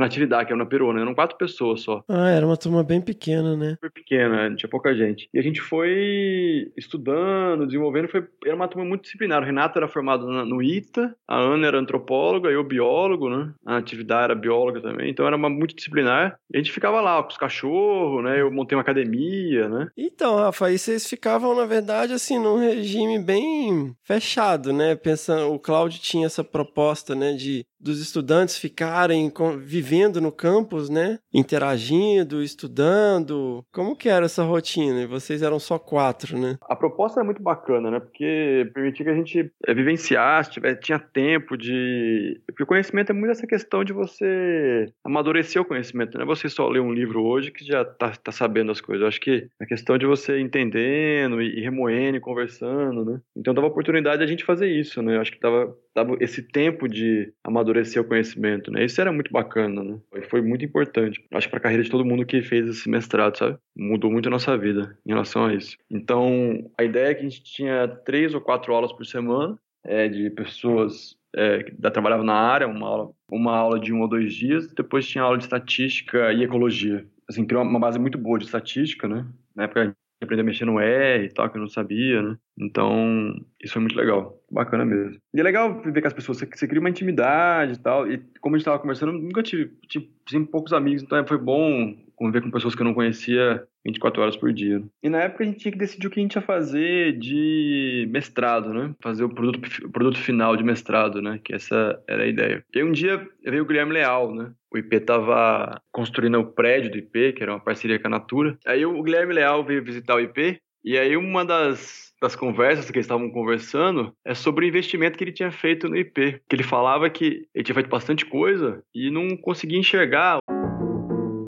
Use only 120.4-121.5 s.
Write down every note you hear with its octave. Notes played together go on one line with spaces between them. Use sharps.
G#3 C#4 F#4
A#1
A2 F3 A#3
A#1
A2 F3 A#3
A2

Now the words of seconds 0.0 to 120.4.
atividade, que era na Perona, eram quatro pessoas só. Ah, era uma turma bem pequena, né? Super pequena, tinha pouca gente. E a gente foi estudando, desenvolvendo, foi, era uma turma muito disciplinar. O Renato era formado no ITA, a Ana era antropóloga, eu biólogo, né? A atividade era bióloga também, então era uma muito disciplinar. E a gente ficava lá com os cachorros cachorro, né? Eu montei uma academia, né? Então, Rafa, aí vocês ficavam, na verdade, assim, num regime bem fechado, né? Pensando, o Cláudio tinha essa proposta, né, de dos estudantes ficarem vivendo no campus, né? Interagindo, estudando. Como que era essa rotina? E vocês eram só quatro, né? A proposta era muito bacana, né? Porque permitia que a gente é, vivenciasse, tivesse, tinha tempo de... Porque o conhecimento é muito essa questão de você amadurecer o conhecimento, não é você só ler um livro hoje que já tá, tá sabendo as coisas. Eu acho que a questão de você entendendo e, remoendo e conversando, né? Então dava oportunidade de a gente fazer isso, né? Eu acho que tava, tava esse tempo de amadurecer o conhecimento, né? Isso era muito bacana, né? Foi muito importante. Acho que para a carreira de todo mundo que fez esse mestrado, sabe? Mudou muito a nossa vida em relação a isso. Então, a ideia é que a gente tinha três ou quatro aulas por semana, é, de pessoas é, que trabalhavam na área, uma aula, uma aula de um ou dois dias, depois tinha aula de estatística e ecologia. Assim, criou uma base muito boa de estatística, né? Na época aprender a mexer no R e tal, que eu não sabia, né? Então, isso foi muito legal. Bacana mesmo. E é legal ver com as pessoas, você, você cria uma intimidade e tal. E como a gente estava conversando, nunca tive, tive, tive poucos amigos, então foi bom conviver com pessoas que eu não conhecia 24 horas por dia. E na época a gente tinha que decidir o que a gente ia fazer de mestrado, né? Fazer o produto, o produto final de mestrado, né? Que essa era a ideia. E aí um dia veio o Guilherme Leal, né? O IP tava construindo o prédio do IP, que era uma parceria com a Natura. Aí o Guilherme Leal veio visitar o IP, e aí uma das das conversas que eles estavam conversando é sobre o investimento que ele tinha feito no IP. Que ele falava que ele tinha feito bastante coisa e não conseguia enxergar